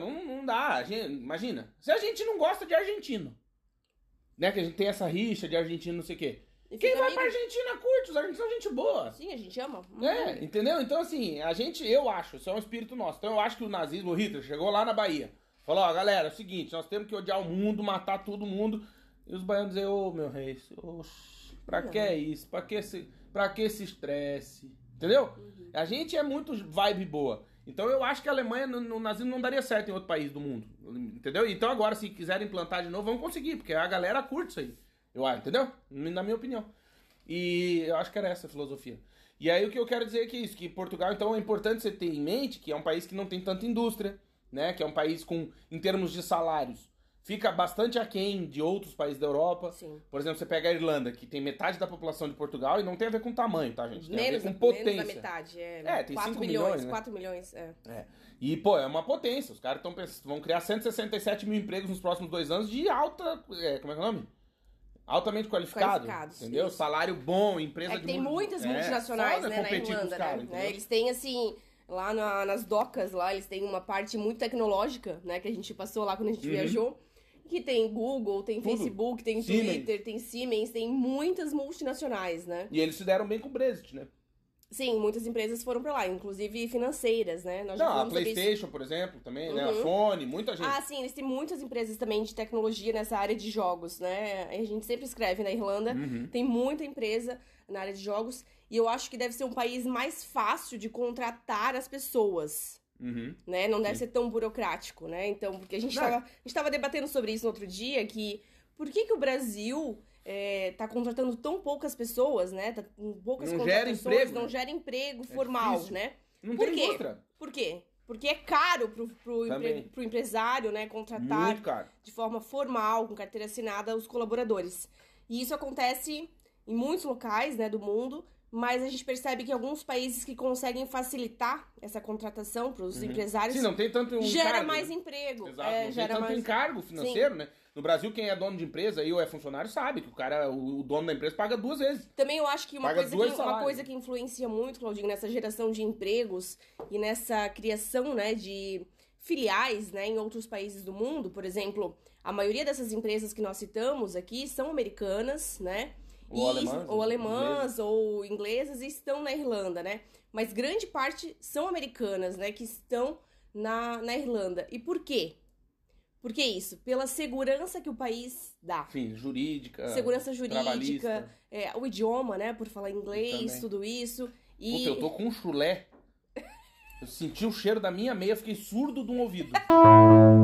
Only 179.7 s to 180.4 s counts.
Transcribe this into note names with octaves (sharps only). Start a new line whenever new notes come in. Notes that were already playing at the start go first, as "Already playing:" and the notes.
Already playing: E4
A2
A2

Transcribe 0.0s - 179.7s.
Não, não dá. A gente- imagina. Se a gente não gosta de argentino, né? Que a gente tem essa rixa de argentino, não sei o quê. E Quem vai pra amigo. Argentina curte, os argentinos são gente boa. Sim, a gente ama. É, entendeu? Então, assim, a gente, eu acho, isso é um espírito nosso. Então, eu acho que o nazismo, o Hitler, chegou lá na Bahia. Falou, ó, galera, é o seguinte, nós temos que odiar o mundo, matar todo mundo. E os baianos dizer, ô, meu rei, oxe, pra que isso? Pra que esse, pra que esse estresse? Entendeu? A gente é muito vibe boa. Então, eu acho que a Alemanha, no, no nazismo, não daria certo em outro país do mundo. Entendeu? Então, agora, se quiserem implantar de novo, vão conseguir, porque a galera curte isso aí. Eu acho, entendeu? Na minha opinião. E eu acho que era essa a filosofia. E aí o que eu quero dizer é que isso, que Portugal, então, é importante você ter em mente que é um país que não tem tanta indústria, né? Que é um país com, em termos de salários, fica bastante aquém de outros países da Europa. Sim. Por exemplo, você pega a Irlanda, que tem metade da população de Portugal e não tem a ver com tamanho, tá, gente? Tem Menos, a ver com potência. menos da metade. É, É, tem 4 cinco milhões, milhões, né? 4 milhões, é. É. E, pô, é uma potência. Os caras estão pensando, vão criar 167 mil empregos nos próximos dois anos de alta. é, como é que é o nome? Altamente qualificado. Entendeu? isso. Salário bom, empresa É de tem mu- muitas é, multinacionais, foda né, na Irlanda, caras, né? Eles têm, assim, lá na- nas docas, lá, eles têm uma parte muito tecnológica, né, que a gente passou lá quando a gente viajou, que tem Google, tem Uhum. Tudo. Facebook, tem Siemens. Twitter, tem Siemens, tem muitas multinacionais, né? E eles se deram bem com o Brexit, né? Sim, muitas empresas foram pra lá, inclusive financeiras, né? Nós já Não, a. PlayStation, por exemplo, também, né? A Uhum. Sony, muita gente. Ah, sim, eles têm muitas empresas também de tecnologia nessa área de jogos, né? A gente sempre escreve na Irlanda, Uhum. tem muita empresa na área de jogos, e eu acho que deve ser um país mais fácil de contratar as pessoas. Uhum. Né? Não deve ser tão burocrático, né? Então, porque a gente Não. tava, a gente tava debatendo sobre isso no outro dia, que por que, que o Brasil é, tá contratando tão poucas pessoas, né? Tá com poucas Não gera contratações, emprego, não né? gera emprego formal, difícil. né? Não por tem quê? indústria. Por quê? Porque é caro pro, pro, empre- pro empresário, né, contratar de forma formal, com carteira assinada, os colaboradores. E isso acontece em muitos locais, né, do mundo, mas a gente percebe que alguns países que conseguem facilitar essa contratação para os empresários Sim, não tem tanto um gera encargo, mais né? emprego. Exato, é, não gera tem tanto mais... encargo financeiro, né? No Brasil, quem é dono de empresa aí ou é funcionário sabe que o cara, o, dono da empresa paga duas vezes. Também eu acho que uma Paga coisa que, uma coisa que influencia muito, Claudinho, nessa geração de empregos e nessa criação, né, de filiais, né, em outros países do mundo, por exemplo, a maioria dessas empresas que nós citamos aqui são americanas, né? Ou e- alemãs, ou alemãs, ou inglesas e estão na Irlanda, né? Mas grande parte são americanas, né? Que estão na, na Irlanda. E por quê? Por que isso? Pela segurança que o país dá Enfim, jurídica. segurança jurídica, é, o idioma, né? Por falar inglês, tudo isso. E Puta, eu tô com um chulé. Eu senti o cheiro da minha meia, fiquei surdo de um ouvido.